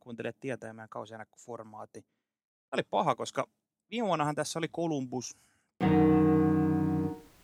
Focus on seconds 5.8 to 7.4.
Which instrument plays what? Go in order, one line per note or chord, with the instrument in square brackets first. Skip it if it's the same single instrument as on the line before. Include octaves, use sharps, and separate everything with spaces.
[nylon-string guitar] F#2 D3 D#3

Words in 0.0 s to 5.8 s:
kuuntelijat tietää meidän formaatti. Tämä oli paha, koska viime vuonnahan tässä oli Columbus